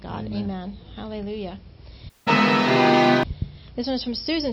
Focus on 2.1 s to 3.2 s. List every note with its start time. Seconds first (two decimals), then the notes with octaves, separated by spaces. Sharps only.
2.28 G1 E3 G#3 B3 A#4 E5
2.65 C3 D#3 F#3 F4 G4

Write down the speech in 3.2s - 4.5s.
This one is from Susan.